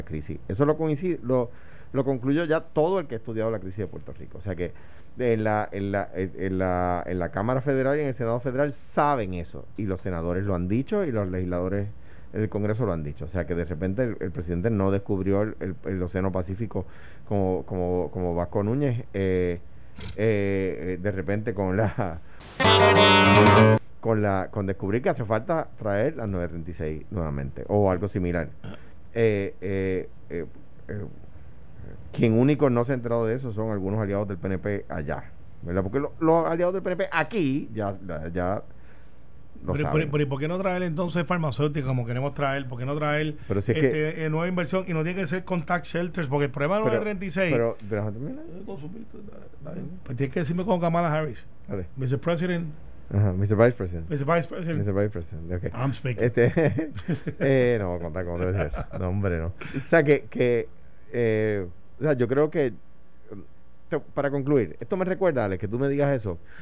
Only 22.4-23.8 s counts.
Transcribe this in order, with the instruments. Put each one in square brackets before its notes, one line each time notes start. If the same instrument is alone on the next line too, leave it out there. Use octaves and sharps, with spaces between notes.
[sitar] C4
[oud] G2 [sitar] A3 B3
[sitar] G#3 A#3
F#3 G#3
[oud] G2
G#2
G2
A2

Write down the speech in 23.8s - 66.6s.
con la con descubrir que hace falta traer las 936 nuevamente o algo similar. Eh, quien único no se ha enterado de eso son algunos aliados del PNP allá. ¿verdad? Porque lo- los aliados del PNP aquí ya, ya, lo pero, saben. pero- pero ¿y por qué no traer entonces farmacéuticos como queremos traer? ¿Por qué no traer Pero si es que- este, eh, nueva inversión? Y no tiene que ser con tax shelters, porque el problema de pero, 936... pero, déjame terminar. pues tienes que decirme con Kamala Harris. Dale. Mr. President, Ajá, Mr. Vice President. Mr. Vice President, Mr. Vice President, ok. I'm speaking. Este, eh, no voy a contar ser eso. No, hombre, no. O sea, que, que eh, o sea, yo creo que, te- para concluir, esto me recuerda, Alex, que tú me digas eso.